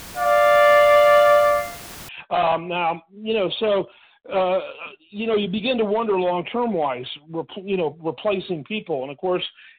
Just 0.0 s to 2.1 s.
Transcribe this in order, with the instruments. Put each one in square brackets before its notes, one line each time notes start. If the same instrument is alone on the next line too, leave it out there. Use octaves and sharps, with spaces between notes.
[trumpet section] D5 [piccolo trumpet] F5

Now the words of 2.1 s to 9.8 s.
Um, now, you know, so uh, you know, you begin to wonder long term wise, rep- you know, replacing people. And of course,